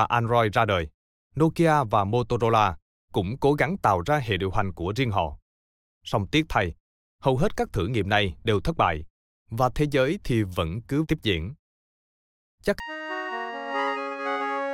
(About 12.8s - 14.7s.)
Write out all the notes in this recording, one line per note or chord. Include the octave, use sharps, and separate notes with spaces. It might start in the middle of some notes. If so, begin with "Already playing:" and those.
Already playing: A#5
D#4
F#4
A#3
C#4
G#4 B5
A#5
C#4 G#5
G#5
G#4
F#5
C#4 C#5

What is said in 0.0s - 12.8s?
Android ra đời, Nokia và Motorola cũng cố gắng tạo ra hệ điều hành của riêng họ. Song tiếc thay, hầu hết các thử nghiệm này đều thất bại, và thế giới thì vẫn cứ tiếp diễn. Chắc